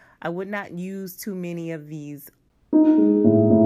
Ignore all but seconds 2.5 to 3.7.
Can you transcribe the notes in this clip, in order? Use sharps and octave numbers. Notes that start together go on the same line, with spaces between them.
D#4
G#3
A2
A2